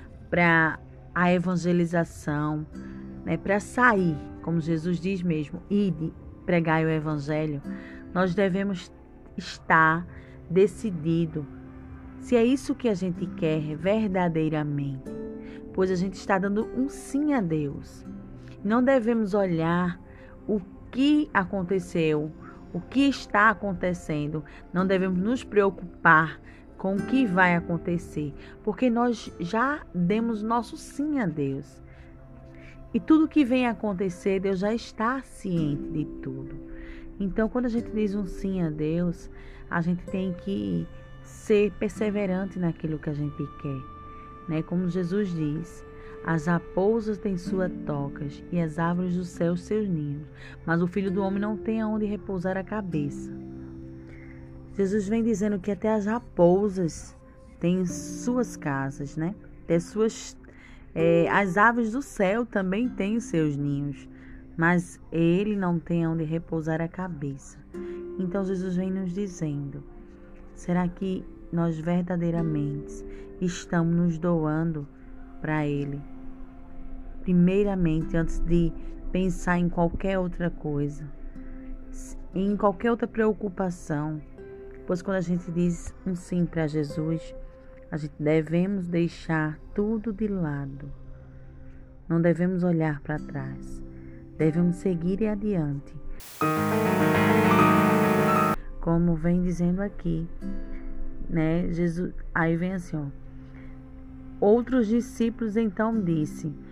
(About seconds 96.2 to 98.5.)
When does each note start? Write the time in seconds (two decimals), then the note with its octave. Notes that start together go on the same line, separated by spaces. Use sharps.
96.41 D#3 D#6
96.57 G#2
96.71 A3
96.85 F#3
97.00 D#3
97.15 G#2
97.29 A3
97.44 F#3
97.51 D6
97.59 D#3 D#6
97.75 G#2
97.89 A3
98.03 F#3
98.19 D#3
98.28 E6
98.36 D#6